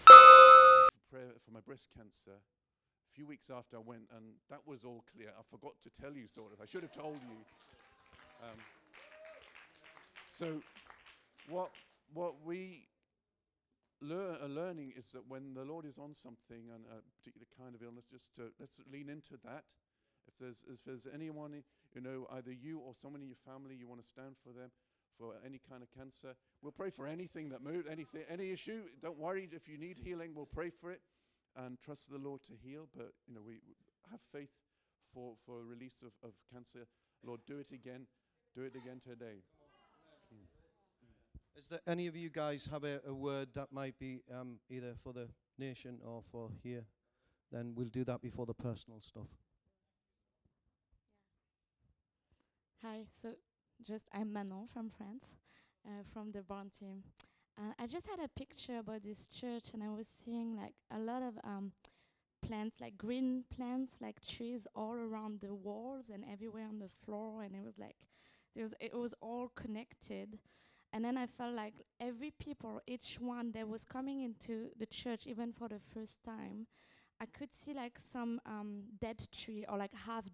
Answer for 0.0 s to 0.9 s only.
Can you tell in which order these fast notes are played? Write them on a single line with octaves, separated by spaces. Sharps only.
E6 C5 D#6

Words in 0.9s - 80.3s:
for prayer for my breast cancer. A few weeks after I went, and that was all clear. I forgot to tell you, sort of. I should have told you. Um, so, what what we lear- are learning is that when the Lord is on something and a particular kind of illness, just to, let's lean into that. If there's if there's anyone you know, either you or someone in your family, you want to stand for them for any kind of cancer. We'll pray for anything that moves, anything, any issue. Don't worry if you need healing. We'll pray for it and trust the Lord to heal. But you know, we have faith for for release of, of cancer. Lord, do it again. Do it again today. Is there any of you guys have a, a word that might be um, either for the nation or for here? Then we'll do that before the personal stuff. Hi, so just I'm Manon from France, uh, from the Barn team. Uh, I just had a picture about this church, and I was seeing like a lot of um, plants, like green plants, like trees all around the walls and everywhere on the floor, and it was like there's it was all connected. And then I felt like every people, each one that was coming into the church, even for the first time, I could see like some um, dead tree or like half